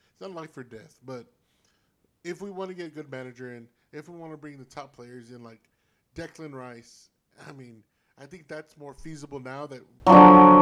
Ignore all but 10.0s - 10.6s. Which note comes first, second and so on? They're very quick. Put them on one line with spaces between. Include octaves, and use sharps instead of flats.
F#3 F3 D3